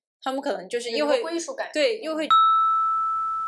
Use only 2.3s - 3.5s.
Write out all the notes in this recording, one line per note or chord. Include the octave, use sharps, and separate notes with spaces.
E6